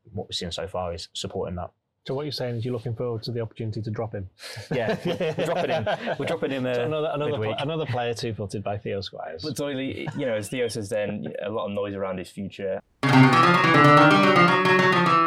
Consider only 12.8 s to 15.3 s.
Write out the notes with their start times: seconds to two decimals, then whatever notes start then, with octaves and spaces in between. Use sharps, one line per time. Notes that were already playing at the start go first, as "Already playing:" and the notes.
13.03 C#3
13.09 B2
13.13 C3
13.23 B2
13.33 E3
13.43 F3
13.54 F#3
13.64 E3
13.74 D3
13.84 D3
13.97 D#3
14.11 G3
14.23 F#3
14.36 F3
14.48 F#3
14.65 F#3
14.79 F#3
14.92 F3
15.06 E3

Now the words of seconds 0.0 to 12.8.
What we've seen so far is supporting that. So what you're saying is you're looking forward to the opportunity to drop him. Yeah, we're dropping him. We're dropping him. Uh, So another another, pla- another player two footed by Theo Squires. But Doyley, you know, as Theo says, then a lot of noise around his future.